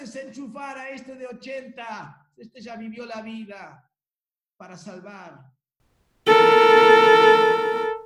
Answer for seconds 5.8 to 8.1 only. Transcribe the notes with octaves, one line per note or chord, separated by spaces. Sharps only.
A4 A#4